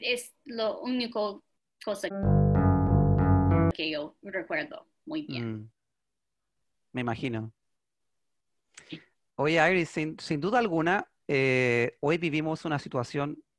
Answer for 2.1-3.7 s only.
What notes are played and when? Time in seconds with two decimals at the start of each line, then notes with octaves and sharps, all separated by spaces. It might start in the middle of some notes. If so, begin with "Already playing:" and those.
Already playing: G3
2.23 G1
2.55 F#2
2.87 G1
3.18 F#2
3.51 E3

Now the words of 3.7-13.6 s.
que yo recuerdo muy bien. Mm. Me imagino. Oye, Iris, sin, sin duda alguna, eh, hoy vivimos una situación